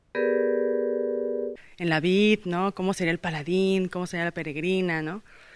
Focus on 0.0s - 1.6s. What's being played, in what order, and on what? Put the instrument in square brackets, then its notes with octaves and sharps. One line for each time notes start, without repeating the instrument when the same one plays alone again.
[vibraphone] B3 G4 G#4 A#4 B4 D5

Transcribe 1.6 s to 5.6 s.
en la vid, ¿no? Cómo sería el paladín, cómo sería la peregrina, ¿no?